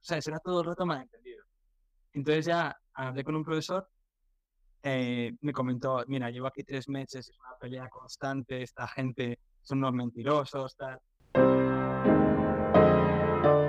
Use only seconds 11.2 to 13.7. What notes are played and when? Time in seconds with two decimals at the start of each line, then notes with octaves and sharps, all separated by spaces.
11.35 C2 C3 G3 C4 C5
12.04 F1 D#2 D#3 G#3 C4
12.74 F2 D3 G#3 C4 D#5
13.44 D3 D5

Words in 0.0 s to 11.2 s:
O sea, será todo el rato malentendido. Entonces ya hablé con un profesor eh, me comentó, mira, llevo aquí tres meses, es una pelea constante, esta gente son unos mentirosos, tal.